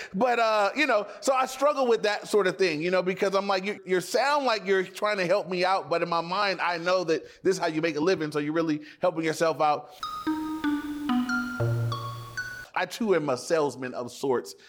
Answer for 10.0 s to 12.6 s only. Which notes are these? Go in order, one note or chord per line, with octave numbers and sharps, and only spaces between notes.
D#6
D#4
D4
B3
F6
A#2
C#6
F#6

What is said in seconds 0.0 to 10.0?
But uh, you know, so I struggle with that sort of thing. You know, because I'm like, you, you sound like you're trying to help me out, but in my mind, I know that this is how you make a living. So you're really helping yourself out.